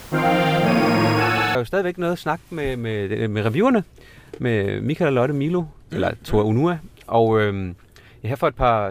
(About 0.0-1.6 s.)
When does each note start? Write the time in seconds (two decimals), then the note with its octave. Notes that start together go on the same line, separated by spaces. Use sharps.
0.11 D#3 F3 C4 F5 G5
0.61 A2 D#3 F3 A#3 C#5 D#7
1.16 F#5 G#5 A5 E6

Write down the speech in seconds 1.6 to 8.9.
jo stadigvæk noget at snakke med, med, med reviewerne, med Michael og Lotte Milo, mm. eller Thor Unua, og øhm, ja, her for et par,